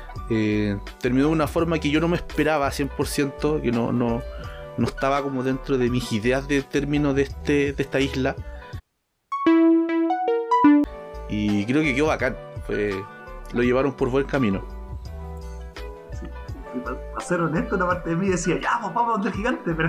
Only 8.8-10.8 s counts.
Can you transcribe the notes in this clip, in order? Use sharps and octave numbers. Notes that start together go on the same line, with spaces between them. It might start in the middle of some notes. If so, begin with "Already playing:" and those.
C#6
E4
E4
F#5
A#4
B5
D4